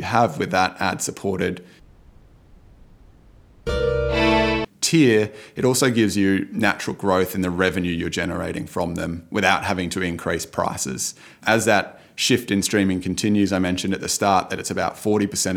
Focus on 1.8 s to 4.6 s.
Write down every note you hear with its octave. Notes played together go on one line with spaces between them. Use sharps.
C2 A#4 B4 D5
A3 E4 A4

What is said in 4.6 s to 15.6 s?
tier, it also gives you natural growth in the revenue you're generating from them without having to increase prices. As that shift in streaming continues, I mentioned at the start that it's about 40%